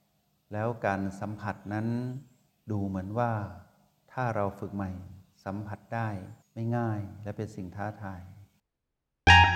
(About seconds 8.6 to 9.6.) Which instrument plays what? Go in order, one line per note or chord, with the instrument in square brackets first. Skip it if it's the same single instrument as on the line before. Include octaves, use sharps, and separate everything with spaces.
[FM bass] F2 [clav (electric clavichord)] G5 G#5 A#5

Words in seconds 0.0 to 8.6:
แล้วการสัมผัสนั้นดูเหมือนว่าถ้าเราฝึกใหม่สัมผัสได้ไม่ง่ายและเป็นสิ่งท้าทาย